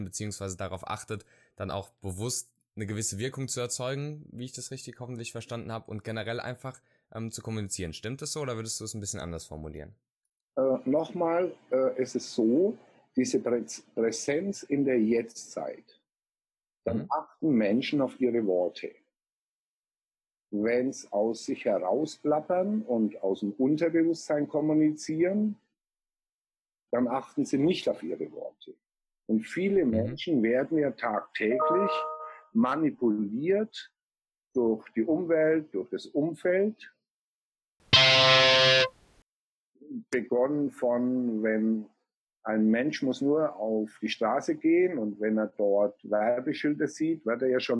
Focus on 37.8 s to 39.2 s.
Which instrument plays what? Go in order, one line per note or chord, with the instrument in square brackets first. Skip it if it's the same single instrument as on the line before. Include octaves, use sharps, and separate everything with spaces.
[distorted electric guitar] C5 E5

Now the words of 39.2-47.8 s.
Begonnen von, wenn ein Mensch muss nur auf die Straße gehen und wenn er dort Werbeschilder sieht, wird er ja schon